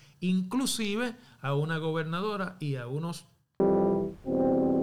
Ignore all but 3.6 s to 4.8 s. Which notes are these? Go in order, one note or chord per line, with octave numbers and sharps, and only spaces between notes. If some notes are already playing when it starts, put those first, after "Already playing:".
Already playing: F2 C3 E3 G3
E2 B2 G3 C4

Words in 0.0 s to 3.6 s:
inclusive a una gobernadora y a unos